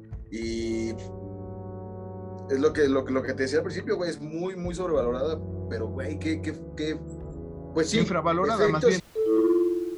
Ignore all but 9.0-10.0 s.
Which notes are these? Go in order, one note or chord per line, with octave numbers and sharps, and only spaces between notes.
A4
E4
F4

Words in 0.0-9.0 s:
Y es lo que, lo, lo que te decía al principio, güey, es muy, muy sobrevalorada, pero, güey, qué, qué, qué, pues sí, infravalorada más bien.